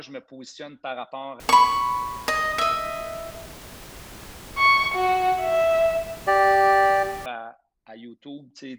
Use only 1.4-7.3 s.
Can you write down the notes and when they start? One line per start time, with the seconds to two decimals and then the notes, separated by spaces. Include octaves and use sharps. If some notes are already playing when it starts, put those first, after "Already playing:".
1.49 B5 C#6
2.28 D#5
2.58 D#5 E5
4.58 C#6
4.94 F#4
5.41 E5
6.27 G4 D5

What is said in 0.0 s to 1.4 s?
je me positionne par rapport